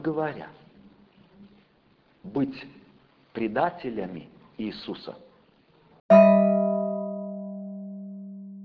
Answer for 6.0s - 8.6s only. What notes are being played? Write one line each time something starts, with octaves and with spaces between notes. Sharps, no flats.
G3 D#5 E5 B5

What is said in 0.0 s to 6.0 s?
говоря, быть предателями Иисуса